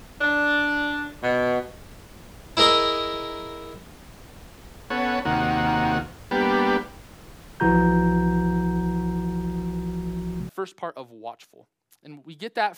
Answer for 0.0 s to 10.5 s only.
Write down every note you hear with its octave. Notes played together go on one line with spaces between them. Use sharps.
D4
B2
E4 G#4 A#4 D#5 E5
B3 C#4 A4 C#5 F#5
D#2 C3 D#3 A#3 F#4 F#5
G3 A#3 B3 D4 G4 B4
B1 E3 F3 F#4 A#5 G6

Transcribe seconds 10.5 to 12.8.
first part of watchful? And we get that